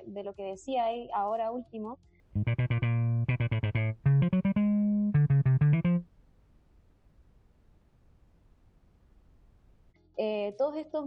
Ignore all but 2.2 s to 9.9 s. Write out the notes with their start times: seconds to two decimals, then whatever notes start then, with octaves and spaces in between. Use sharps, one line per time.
2.35 G#2
2.47 A#2
2.58 B2
2.70 A#2
2.82 A#2
3.28 B2
3.40 A#2
3.51 A2
3.63 G#2
3.75 A2
4.06 C#3
4.22 F3
4.33 F#3
4.45 G3
4.56 G#3
5.14 D3
5.30 C#3
5.46 C3
5.61 D3
5.73 E3
5.84 F3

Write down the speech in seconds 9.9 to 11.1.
eh, todos estos